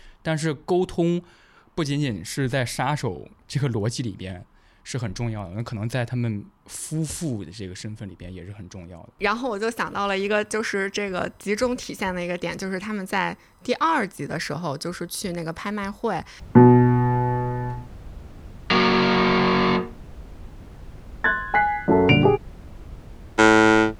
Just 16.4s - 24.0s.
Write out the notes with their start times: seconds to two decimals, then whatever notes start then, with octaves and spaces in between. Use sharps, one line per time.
16.55 B2
18.71 F#3 A#3
21.24 C6 F#6 G#6 A6
21.54 G#5 F#6 B6 C7
21.88 F#2 F#3 A3 F#4 A4 A5
22.09 A#1 D3 G3 D7 F7
22.23 G4 G#4
23.38 A2